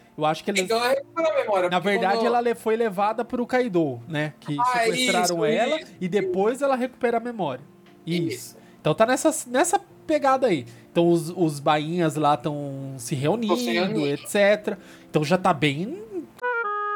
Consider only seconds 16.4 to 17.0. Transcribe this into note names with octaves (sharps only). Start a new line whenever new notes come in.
B4
A#4
G#4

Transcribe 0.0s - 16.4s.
Eu acho que ele. Então ela recuperou a memória. Na verdade, quando... ela foi levada pro Kaido, né? Que ah, sequestraram isso, ela isso. e depois ela recupera a memória. Isso. isso. Então tá nessa, nessa pegada aí. Então os, os bainhas lá estão se reunindo, etc. Então já tá bem.